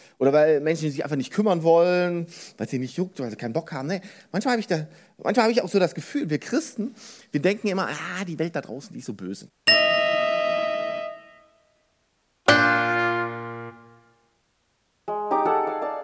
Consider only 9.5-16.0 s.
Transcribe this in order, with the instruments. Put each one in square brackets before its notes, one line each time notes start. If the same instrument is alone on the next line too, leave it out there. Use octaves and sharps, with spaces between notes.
[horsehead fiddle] D#5 E5 [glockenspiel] A#6 F7
[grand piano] A#2 [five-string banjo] D4 [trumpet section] F4 [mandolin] F#6 G6
[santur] G#3
D#4 G4 A#5 D6
G#4 A4 F#5 A5
F5
D5 F5 A5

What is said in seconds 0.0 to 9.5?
Oder weil Menschen sich einfach nicht kümmern wollen, weil sie nicht juckt, weil sie keinen Bock haben. Nee, manchmal habe ich, hab ich auch so das Gefühl, wir Christen, wir denken immer, ah, die Welt da draußen, die ist so böse.